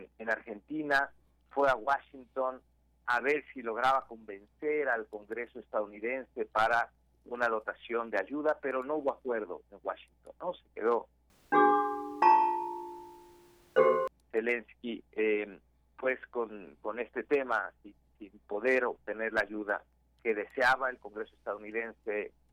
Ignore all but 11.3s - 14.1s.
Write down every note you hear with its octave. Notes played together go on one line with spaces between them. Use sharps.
D4 F#4 G#4 D6
F4 A5 A#5 C#6
F#4 G4 A4 C5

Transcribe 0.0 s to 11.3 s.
en, Argentina, fue a Washington a ver si lograba convencer al Congreso estadounidense para una dotación de ayuda, pero no hubo acuerdo en Washington, ¿no? Se quedó